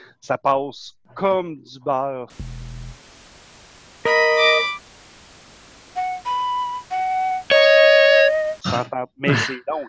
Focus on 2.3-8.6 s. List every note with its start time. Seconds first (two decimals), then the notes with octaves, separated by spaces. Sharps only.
2.40 E1
4.05 A#4 D#5 B5
4.39 D6
5.96 F#5
6.25 B5
6.91 F#5
7.51 C#5 D#5